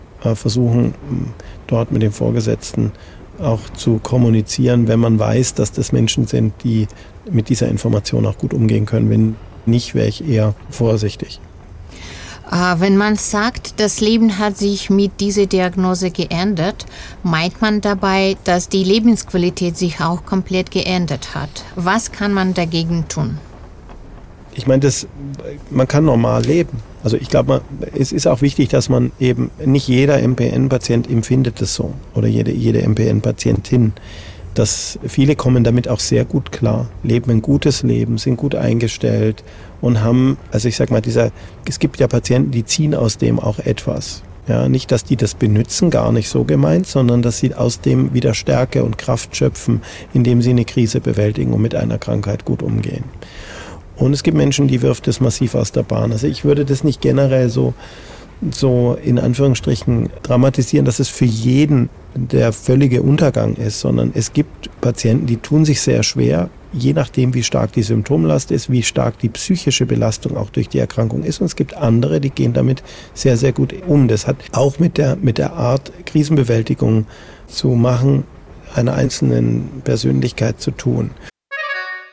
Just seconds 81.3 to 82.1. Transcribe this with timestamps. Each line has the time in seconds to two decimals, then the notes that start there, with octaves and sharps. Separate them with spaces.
81.52 C#5
81.57 D#5
81.63 D5
81.68 C#5
81.73 F#4